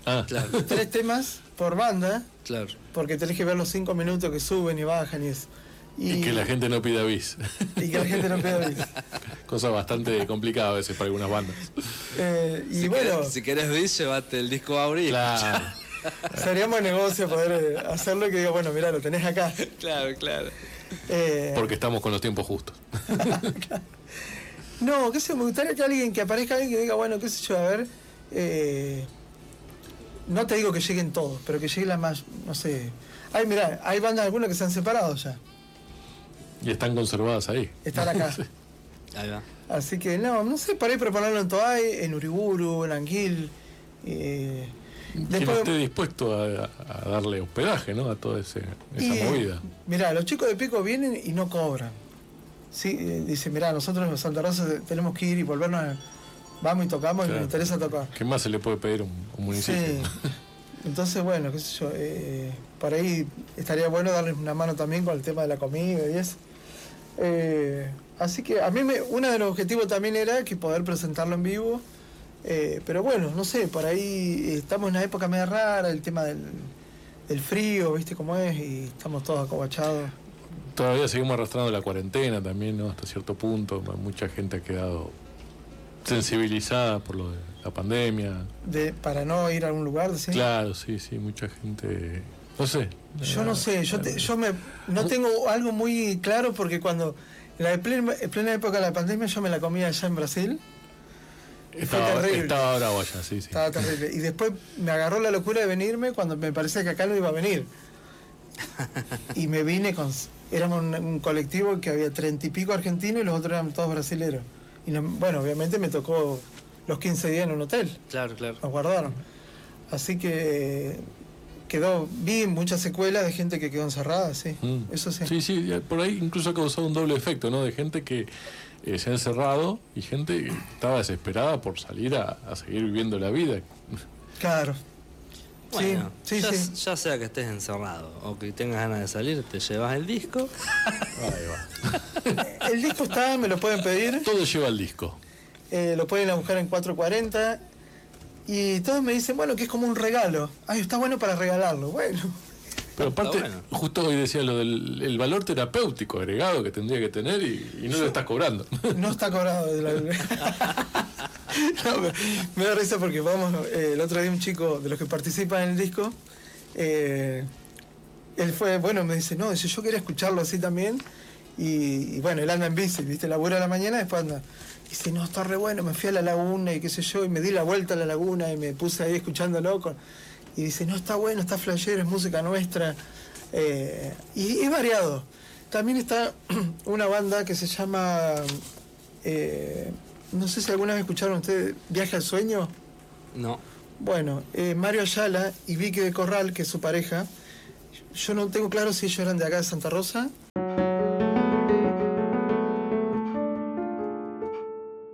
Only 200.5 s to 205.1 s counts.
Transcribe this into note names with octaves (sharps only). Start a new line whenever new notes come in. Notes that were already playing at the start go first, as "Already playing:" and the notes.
F#3
F#3
G#3
A3
B3
A3
G#3
F#3
G#3
A3
B3
A3
A3
A3
D4
D4
F4
G#4
A4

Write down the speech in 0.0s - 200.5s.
Ah, Claro, Tres temas por banda, claro. porque tenés que ver los cinco minutos que suben y bajan y eso. Y, que la gente no pida bis. y que la gente no pida bis. Cosa bastante complicada a veces para algunas bandas. Eh, y si, bueno, querés, si querés bis, llévate el disco Auri. y Claro. sería buen negocio poder eh, hacerlo y que diga, bueno, mira, lo tenés acá. claro, claro. Eh, Porque estamos con los tiempos justos. No, qué sé, yo, me gustaría que alguien, que aparezca alguien que diga, bueno, qué sé yo, a ver, eh, no te digo que lleguen todos, pero que llegue la más, no sé. Ay, mira, hay bandas algunas que se han separado ya, Y están conservadas ahí. están acá. Ahí va. Así que no, no sé, para ir proponerlo en Toay, en Uriburu, en Anguil. Eh, Quien después, esté dispuesto a, a darle hospedaje, ¿no? A toda ese- esa y, movida. Mirá, los chicos de Pico vienen y no cobran. Sí, eh, dice, mirá, nosotros en Santa Rosa tenemos que ir y volvernos a- vamos y tocamos y me interesa tocar. ¿Qué más se le puede pedir a un, un municipio? Sí. Entonces, bueno, qué sé yo, eh, por ahí estaría bueno darles una mano también con el tema de la comida y eso. Eh, así que a mí me, uno de los objetivos también era que poder presentarlo en vivo, eh, pero bueno, no sé, por ahí estamos en una época media rara, el tema del, del frío, viste cómo es, y estamos todos acobachados. Todavía seguimos arrastrando la cuarentena también, ¿no? Hasta cierto punto. Mucha gente ha quedado sensibilizada por lo de la pandemia. De, para no ir a algún lugar, ¿sí? Claro, sí, sí, mucha gente. No sé. Yo no sé, yo, te- yo me, no tengo algo muy claro porque cuando en la de plena, en plena época de la pandemia yo me la comía allá en Brasil, Estaba, terrible. estaba bravo allá, sí, sí. estaba terrible. Y después me agarró la locura de venirme cuando me parecía que acá no iba a venir. Y me vine con... Éramos un, un colectivo que había treinta y pico argentinos y los otros eran todos brasileros. Y no- bueno, obviamente me tocó los 15 días en un hotel. Claro, claro. nos guardaron. Así que eh, quedó, vi muchas secuelas de gente que quedó encerrada, sí. Mm. Eso sí. Sí, sí, ya por ahí incluso ha causado un doble efecto, ¿no? De gente que eh, se ha encerrado y gente que estaba desesperada por salir a, a seguir viviendo la vida. Claro. Bueno, sí, ya, sí, sí. ya sea que estés encerrado o que tengas ganas de salir, te llevas el disco. Ahí va. El disco está, me lo pueden pedir, Todo lleva el disco. eh, lo pueden buscar en 440. Y todos me dicen, bueno, que es como un regalo. Ay, está bueno para regalarlo. Bueno, Pero aparte, bueno. justo hoy decía lo del el valor terapéutico agregado que tendría que tener y, y no lo estás cobrando. no está cobrado de la No, me, me da risa porque vamos, eh, el otro día un chico de los que participan en el disco, eh, él fue, bueno, me dice, no, dice, yo quería escucharlo así también. Y, y bueno, él anda en bici, viste, labura a la mañana, después anda. Dice, no, está re bueno, me fui a la laguna y qué sé yo, y me di la vuelta a la laguna y me puse ahí escuchándolo. Con, y dice, no, está bueno, está flashero, es música nuestra. Eh, y es variado. También está una banda que se llama, eh, no sé si alguna vez escucharon ustedes, Viaje al Sueño. No. Bueno, eh, Mario Ayala y Vicky de Corral, que es su pareja, yo no tengo claro si ellos eran de acá de Santa Rosa,